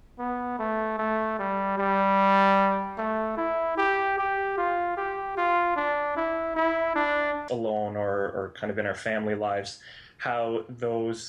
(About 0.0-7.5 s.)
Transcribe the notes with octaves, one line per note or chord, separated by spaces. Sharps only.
B3
A3
A3
G3
G3
A3
E4
G4
G4
F4
G4
F4
D4
E4
E4
D4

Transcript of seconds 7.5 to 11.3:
alone or, or kind of in our family lives, how those